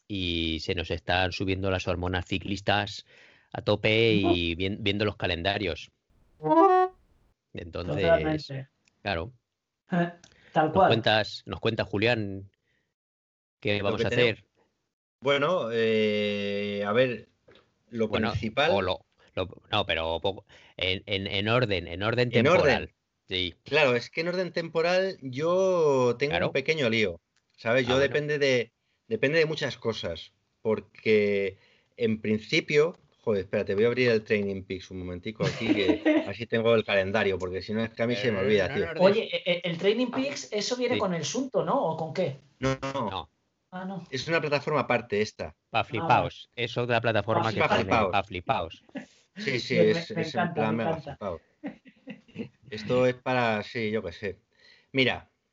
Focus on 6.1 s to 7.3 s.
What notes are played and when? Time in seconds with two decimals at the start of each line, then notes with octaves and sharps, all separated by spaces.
6.42 D#3
6.48 D#4
6.54 E4
6.60 G4
6.67 F#4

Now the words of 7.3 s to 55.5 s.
Entonces, Totalmente. claro, Tal nos cual. cuentas, nos cuenta Julián qué Lo vamos a hacer. Bueno, eh, a ver, lo Bueno, principal. o lo- lo- no, pero poco- en, en- en orden, en orden En temporal. orden. Sí, Claro, es que en orden temporal yo tengo Claro. un pequeño lío, ¿sabes? Ah, Yo bueno. depende de depende de muchas cosas, porque en principio, joder, espérate, voy a abrir el Training Peaks un momentico aquí, que así tengo el calendario, porque si no es que a mí se me Eh, olvida, tío. Oye, e- e- el Training Peaks, eso viene Sí. con el Sunto, ¿no? ¿O con qué? No, no, No, Ah, no. es una plataforma aparte esta. para flipaos. Es otra plataforma Pa' que flipaos. pone Flipaos. para flipaos. Sí, sí, Me- es, me es en plan me mega flipado. Esto es para, sí, yo qué sé. Mira,